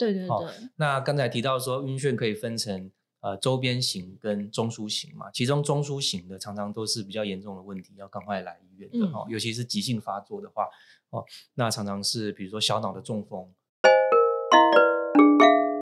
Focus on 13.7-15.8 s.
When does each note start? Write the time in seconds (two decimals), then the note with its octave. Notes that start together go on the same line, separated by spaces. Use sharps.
13.84 C5 D#5 G#5
14.12 A#4
14.52 E4 D#5 F5 C6
14.72 B4 D5
15.15 D4 G#4
15.40 G#4 E5 F5